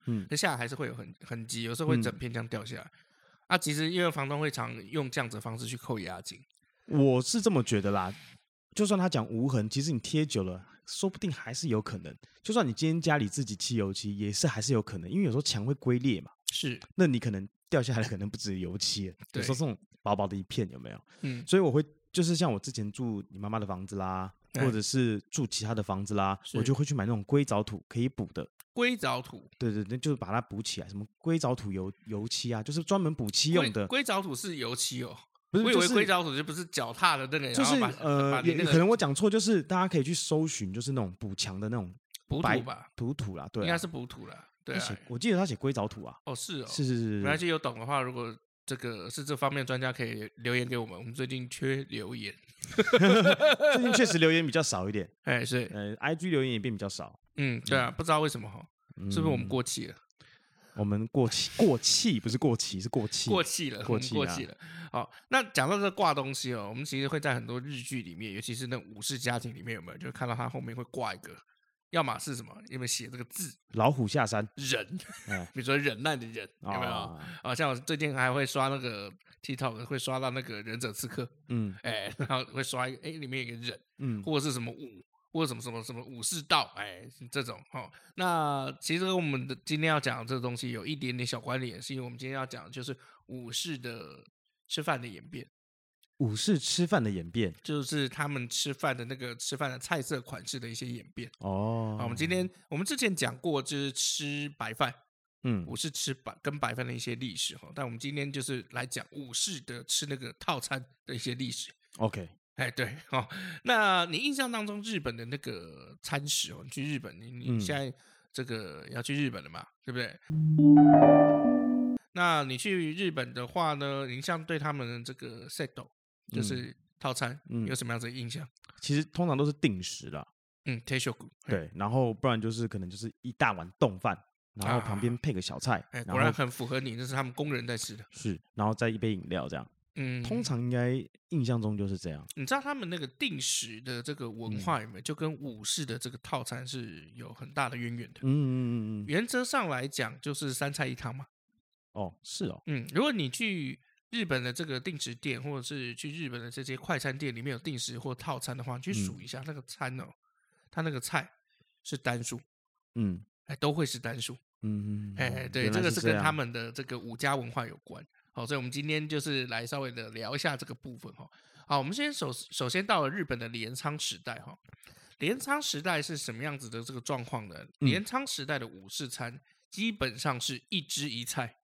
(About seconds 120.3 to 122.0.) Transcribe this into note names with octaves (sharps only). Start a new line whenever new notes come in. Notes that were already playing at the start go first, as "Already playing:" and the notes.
Already playing: D#3
D4
F#5
F5
D#5
D4 D5
B3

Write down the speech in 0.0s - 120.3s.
嗯，那下来还是会有痕痕迹，有时候会整片这样掉下来。啊，其实因为房东会常用这样子的方式去扣押金。我是这么觉得啦，就算他讲无痕，其实你贴久了，说不定还是有可能。就算你今天家里自己漆油漆，也是还是有可能，因为有时候墙会龟裂嘛。是，那你可能。掉下来可能不止油漆，有时候这种薄薄的一片有没有？嗯，所以我会就是像我之前住你妈妈的房子啦，或者是住其他的房子啦，我就会去买那种硅藻土可以补的硅藻土。对对对，就是把它补起来，什么硅藻土油油漆啊，就是专门补漆用的。硅藻土是油漆哦，不是，我以为硅藻土就不是脚踏的那个，就是呃，可能我讲错，就是大家可以去搜寻，就是那种补墙的那种补土吧，补土啦，对，应该是补土啦。对啊，我记得他写硅藻土啊。哦，是哦，是是是。没关系，有懂的话，如果这个是这方面专家，可以留言给我们。我们最近缺留言，最近确实留言比较少一点。哎，是，呃，IG 留言也变比较少。嗯，对啊，不知道为什么哈，是不是我们过气了？我们过气，过气不是过期，是过气，过气了，过气过气了。好，那讲到这挂东西哦，我们其实会在很多日剧里面，尤其是那武士家庭里面，有没有就看到他后面会挂一个。要么是什么？有没有写这个字？老虎下山，忍，比如说忍耐的忍，有没有？啊，像我最近还会刷那个 TikTok，会刷到那个忍者刺客，嗯， 哎，然后会刷一个，哎，里面有个忍，嗯，或者是什么武，或者什么什么什么武士道，哎，这种哈。那其实我们的今天要讲的这个东西有一点点小关联，是因为我们今天要讲的就是武士的吃饭的演变。武士吃饭的演变，就是他们吃饭的那个吃饭的菜色款式的一些演变哦。好，我们今天我们之前讲过，就是吃白饭，嗯，武士吃白跟白饭的一些历史哈。但我们今天就是来讲武士的吃那个套餐的一些历史。OK，哎，对哦，那你印象当中日本的那个餐食哦，你去日本，你你现在这个要去日本了嘛，嗯、对不对？